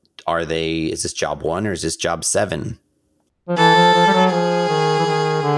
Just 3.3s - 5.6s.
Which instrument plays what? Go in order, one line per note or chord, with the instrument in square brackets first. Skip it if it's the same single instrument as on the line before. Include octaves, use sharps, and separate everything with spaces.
[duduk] F3
[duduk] E3 [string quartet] A4
[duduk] F3
F3
G3
F#3
[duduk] F3 [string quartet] G#4
[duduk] D#3
E3
D#3
D3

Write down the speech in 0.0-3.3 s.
are they, is this job one or is this job seven?